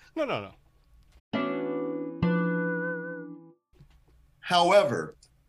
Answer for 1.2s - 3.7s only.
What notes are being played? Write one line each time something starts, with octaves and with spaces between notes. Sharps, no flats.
E3 B3 C#4 D4 F#4 E5
F3 D4 B4